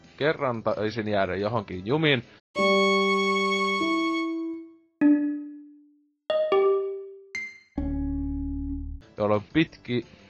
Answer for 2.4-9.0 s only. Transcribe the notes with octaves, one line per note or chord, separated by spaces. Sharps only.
G3 D5 C#6
E4
D4
D#5
G4
C7
D1 C#4